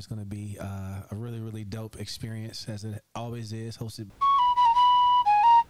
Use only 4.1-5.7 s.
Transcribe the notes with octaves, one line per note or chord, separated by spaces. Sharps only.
C#6
B5
B5
A#5
B5
G#5
A#5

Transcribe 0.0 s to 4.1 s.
It's going to be uh, a really, really dope experience, as it always is, hosted